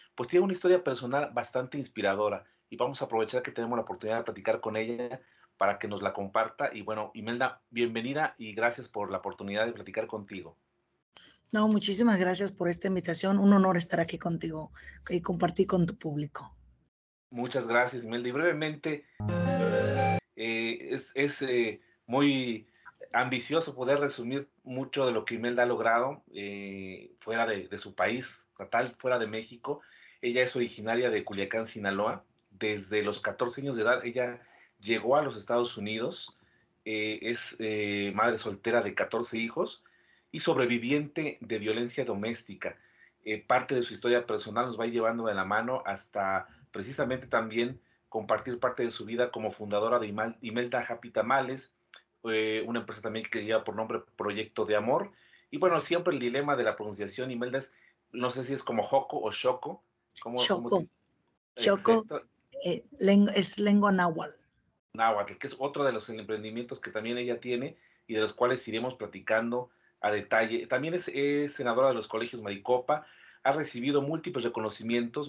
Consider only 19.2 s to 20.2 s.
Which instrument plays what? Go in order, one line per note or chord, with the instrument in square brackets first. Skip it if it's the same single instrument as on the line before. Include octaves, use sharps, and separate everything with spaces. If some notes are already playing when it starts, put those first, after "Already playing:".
Already playing: [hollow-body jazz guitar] G#2
[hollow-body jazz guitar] F3 [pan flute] C5
[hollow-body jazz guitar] C4 [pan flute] C#5
[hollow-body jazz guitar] G#3 [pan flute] A#4
[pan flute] C5
[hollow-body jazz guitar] G#2 [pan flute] C#5
[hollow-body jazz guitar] F3 [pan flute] G5